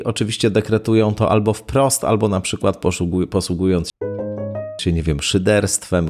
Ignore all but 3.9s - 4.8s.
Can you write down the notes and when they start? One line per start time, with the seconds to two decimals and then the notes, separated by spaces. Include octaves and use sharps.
4.01 G#2 B4
4.19 G#2 C5
4.37 G#2 C#5
4.55 D#5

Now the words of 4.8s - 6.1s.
się, nie wiem, szyderstwem,